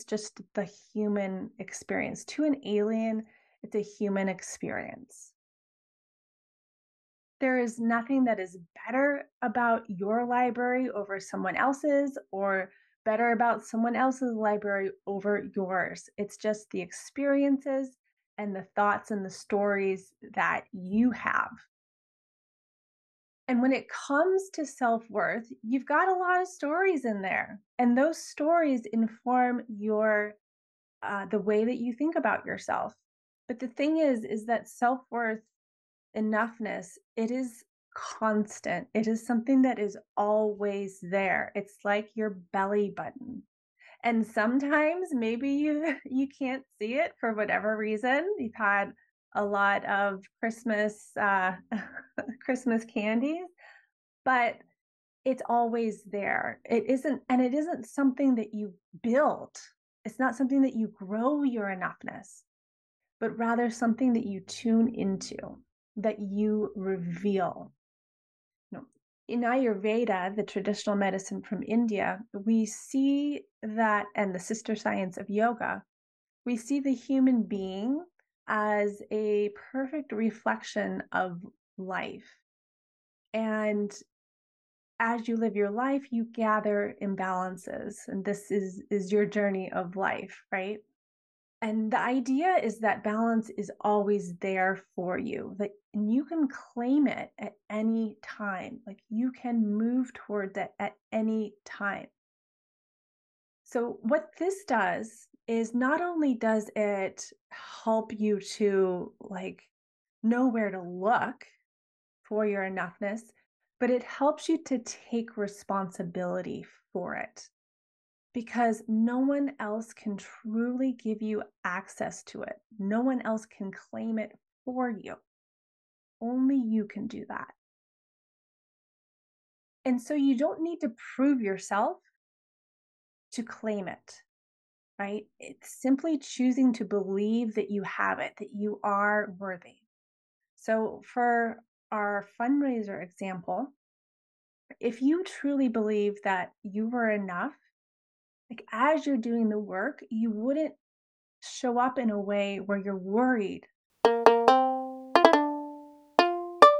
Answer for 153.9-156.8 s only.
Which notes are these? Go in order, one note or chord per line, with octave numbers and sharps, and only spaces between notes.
A#3
A#3
C4
F4
E4
D4
F4
D5